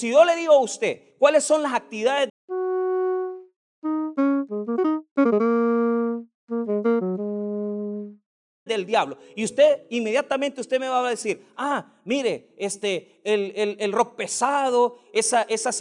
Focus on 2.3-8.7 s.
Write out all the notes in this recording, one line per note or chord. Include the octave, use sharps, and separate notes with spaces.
F#4
D#4
C#4
G#3
A#3
F#4
D#4
C#4
A#3
G#3
A#3
A#3
G#3
A#3
F#3
G#3